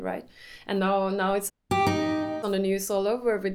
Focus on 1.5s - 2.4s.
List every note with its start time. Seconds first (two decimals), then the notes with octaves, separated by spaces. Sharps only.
1.71 G4
1.86 D#4